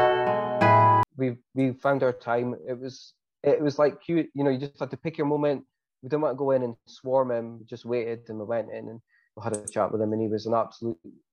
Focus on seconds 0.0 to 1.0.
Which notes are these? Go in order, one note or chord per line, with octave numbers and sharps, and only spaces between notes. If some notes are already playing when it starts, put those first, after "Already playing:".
Already playing: B2 F#4 A4
G#3
A2 G#4 B4